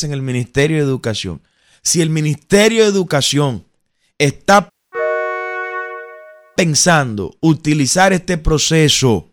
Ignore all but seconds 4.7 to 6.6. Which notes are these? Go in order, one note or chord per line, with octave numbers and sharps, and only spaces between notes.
F#4 A#4 D#5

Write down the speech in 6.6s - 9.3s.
pensando utilizar este proceso,